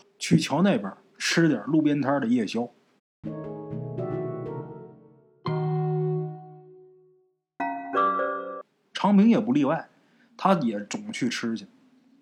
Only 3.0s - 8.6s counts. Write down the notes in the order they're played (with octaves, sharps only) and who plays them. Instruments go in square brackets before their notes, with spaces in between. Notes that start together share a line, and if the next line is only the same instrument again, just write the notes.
[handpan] D#3 A3 D#4 C#5
G#4
B2 D#3 A3
C3 F3 F#4 G4 D5 E5
D#3 E4 F#4
C#3 A4 A#4
[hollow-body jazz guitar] D#3 C6 [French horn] F#4
[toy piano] C#4 F5 A#5
C#4 G4 B4 D5 D6 E6
C5 D5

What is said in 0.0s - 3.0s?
去桥那边吃点路边摊的夜宵，